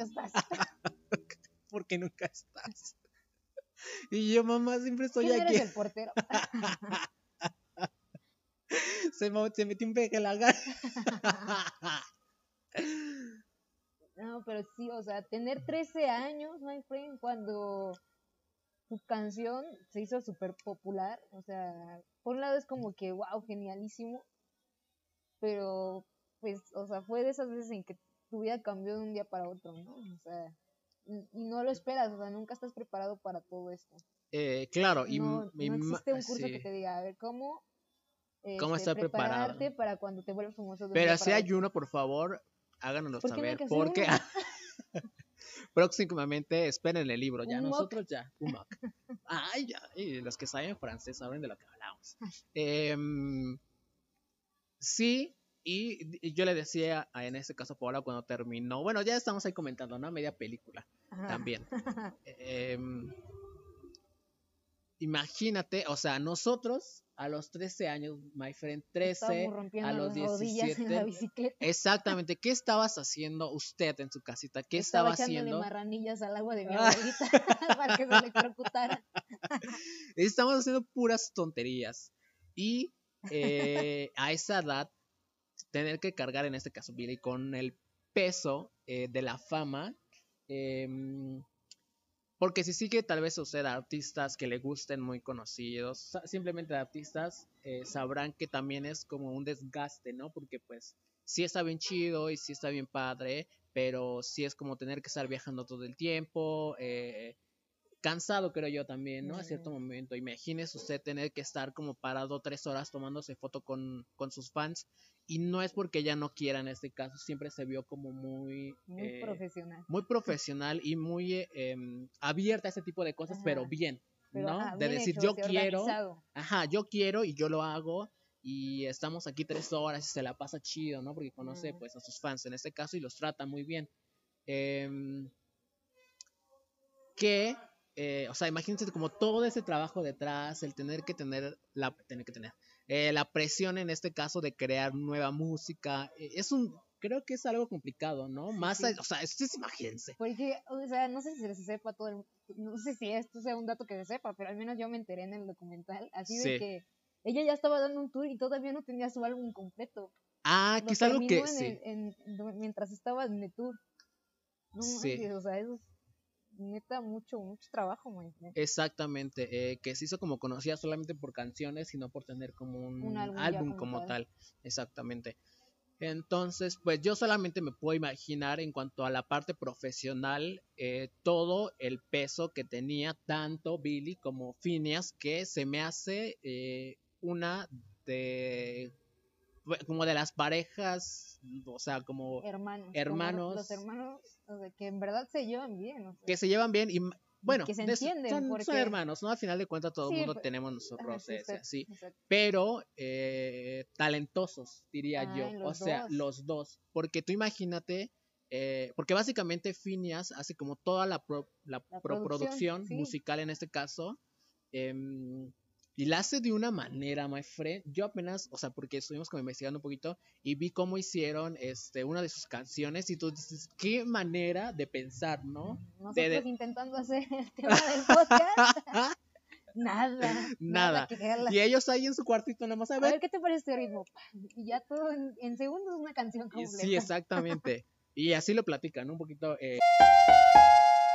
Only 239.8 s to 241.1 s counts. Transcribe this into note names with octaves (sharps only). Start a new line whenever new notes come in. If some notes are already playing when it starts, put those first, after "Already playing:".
Already playing: F5
G5
F#5
G#5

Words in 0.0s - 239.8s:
estás? Porque nunca estás. Y yo, mamá, siempre estoy ¿Quién aquí. eres el portero? Se, me, se metió un peje en la. No, pero sí, o sea, tener 13 años, my friend, cuando tu canción se hizo súper popular, o sea, por un lado es como que, wow, genialísimo, pero pues, o sea, fue de esas veces en que tu vida cambió de un día para otro, ¿no? O sea, y y no lo esperas, o sea, nunca estás preparado para todo esto. Eh, claro, y, no, y no existe un curso sí. que te diga, a ver, ¿cómo, ¿Cómo este, estar preparado? para cuando te vuelvas famoso Pero si hay uno, por favor, háganoslo ¿Por qué no hay saber. Porque próximamente esperen el libro. Ya mock. nosotros ya. Un mock. Ay, ya. Y los que saben francés saben de lo que hablamos. Em, sí, y, yo le decía a- en este caso a Paola cuando terminó. Bueno, ya estamos ahí comentando, ¿no? Media película Ajá. también. Em, imagínate, o sea, nosotros a los 13 años, my friend, 13, Estábamos rompiendo a los las rodillas en la 17. bicicleta. Exactamente, ¿qué estabas haciendo usted en su casita? ¿Qué Estaba haciendo? marranillas al agua de mi Ah. abuelita para que se electrocutara. Estamos haciendo puras tonterías. Y eh, a esa edad, tener que cargar, en este caso, Billy, con el peso eh, de la fama. em, porque si sí que tal vez usted a artistas que le gusten muy conocidos, simplemente artistas, eh, sabrán que también es como un desgaste, ¿no? Porque pues sí está bien chido y sí está bien padre, pero sí es como tener que estar viajando todo el tiempo, eh, cansado creo yo también, ¿no? A cierto momento. Imagínese usted tener que estar como parado tres horas tomándose foto con, con sus fans y no es porque ella no quiera en este caso, siempre se vio como muy... Muy eh, profesional. muy profesional y muy eh, em, abierta a ese tipo de cosas, Ajá. pero bien, Pero, ¿no? ajá, de bien decir, hecho, yo quiero, organizado. ajá, yo quiero y yo lo hago y estamos aquí tres horas y se la pasa chido, ¿no? Porque conoce pues a sus fans en este caso y los trata muy bien. Em, que, eh, o sea, imagínense como todo ese trabajo detrás, el tener que tener, la, tener que tener, eh, la presión en este caso de crear nueva música, eh, es un, creo que es algo complicado, ¿no? Más, sí. o sea, ustedes imagínense. Porque, o sea, no sé si se sepa todo el, no sé si esto sea un dato que se sepa, pero al menos yo me enteré en el documental, así de que ella ya estaba dando un tour y todavía no tenía su álbum completo. Ah, Lo que es algo que en el- mientras estaba en el tour. No Sí. manches, o sea, eso es neta mucho, mucho trabajo, man. Exactamente, eh, que se hizo como conocida solamente por canciones, sino por tener como un, Un álbum álbum, ya como como tal. Exactamente. Entonces, pues yo solamente me puedo imaginar en cuanto a la parte profesional, eh, todo el peso que tenía tanto Billy como Phineas, que se me hace eh, una de como de las parejas, o sea, como Hermanos. como Hermanos. Los hermanos, o sea, que en verdad se llevan bien. o sea. que se llevan bien y bueno, que se de- entienden, son, porque- son hermanos, ¿no? Al final de cuentas todo el Sí, mundo pero- tenemos nosotros sí, ese, exacto. pero eh, talentosos, diría Ah, yo. O sea, dos. los dos. Porque tú imagínate, eh, porque básicamente Phineas hace como toda la, pro- la, La pro- producción, producción sí. musical en este caso. em, y la hace de una manera, my friend. Yo apenas, o sea, porque estuvimos como investigando un poquito y vi cómo hicieron este, una de sus canciones y tú dices, qué manera de pensar, ¿no? Nosotros De- de- intentando hacer el tema del podcast. nada. Nada. que. Y ellos ahí en su cuartito nada más a A ver. ver, ¿qué te parece este ritmo? Y ya todo en, en segundos una canción completa. Sí, exactamente. Y así lo platican, ¿no? Un poquito. eh,